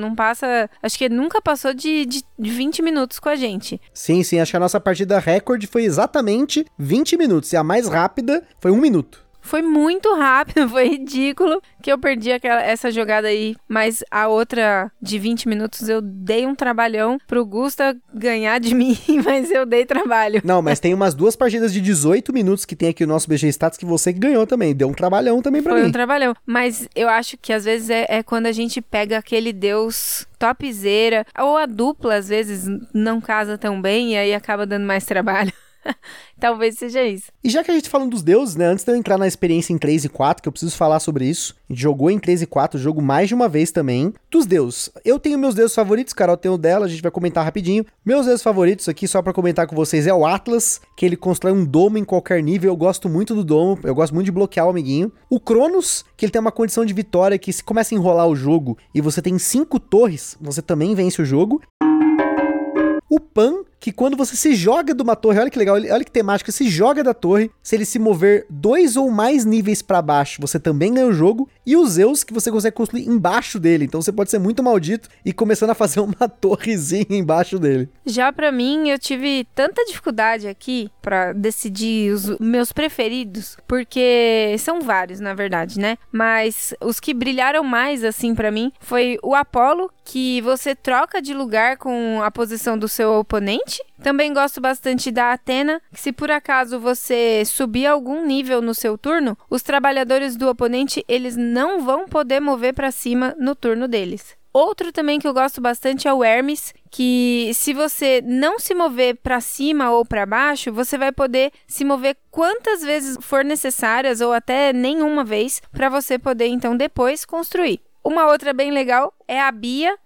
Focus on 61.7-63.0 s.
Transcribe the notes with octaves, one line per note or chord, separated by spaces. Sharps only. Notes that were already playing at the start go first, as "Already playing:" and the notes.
C#4 D#4 A4 A#5 C6 C#6
D4 D#4 F#5 A5
G4 C#5 D#5 E5 G#5 B5
D4 C#5 F#5 A#5 B5
D#4 G4 A4 C#5 D5 C6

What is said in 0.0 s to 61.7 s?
Não passa. Acho que nunca passou de, de, de 20 minutos com a gente. Sim, sim. Acho que a nossa partida recorde foi exatamente 20 minutos. E a mais rápida foi um minuto. Foi muito rápido, foi ridículo que eu perdi aquela, essa jogada aí. Mas a outra de 20 minutos eu dei um trabalhão pro Gusta ganhar de mim, mas eu dei trabalho. Não, mas tem umas duas partidas de 18 minutos que tem aqui o nosso BG Status que você ganhou também. Deu um trabalhão também pra Foi mim. Foi um trabalhão. Mas eu acho que às vezes é, é quando a gente pega aquele deus topzera, ou a dupla às vezes não casa tão bem e aí acaba dando mais trabalho. Talvez seja isso. E já que a gente tá falando dos deuses, né? Antes de eu entrar na experiência em 3 e 4, que eu preciso falar sobre isso, jogou em 3 e 4, jogo mais de uma vez também. Dos deuses. Eu tenho meus deuses favoritos, Carol tem o dela, a gente vai comentar rapidinho. Meus deuses favoritos aqui, só para comentar com vocês, é o Atlas, que ele constrói um domo em qualquer nível. Eu gosto muito do domo, eu gosto muito de bloquear o amiguinho. O Cronos, que ele tem uma condição de vitória que se começa a enrolar o jogo e você tem cinco torres, você também vence o jogo.